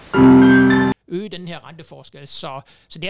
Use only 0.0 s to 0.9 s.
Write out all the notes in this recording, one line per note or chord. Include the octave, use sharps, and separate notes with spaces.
F2 C3 G3 F6
G6
A6